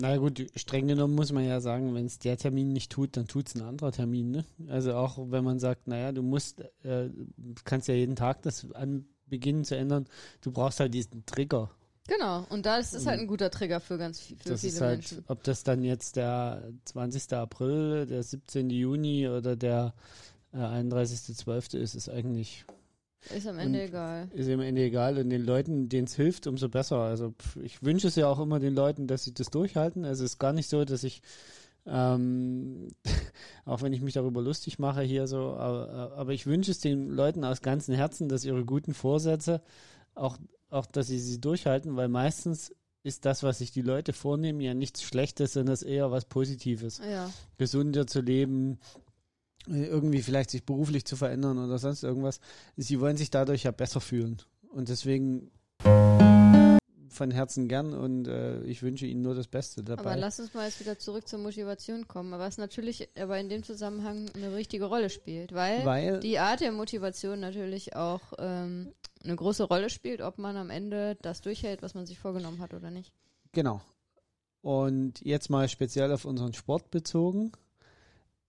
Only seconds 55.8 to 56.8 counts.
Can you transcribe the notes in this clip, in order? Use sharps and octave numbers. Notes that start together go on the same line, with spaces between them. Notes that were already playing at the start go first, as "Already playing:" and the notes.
G#2
G#3
D4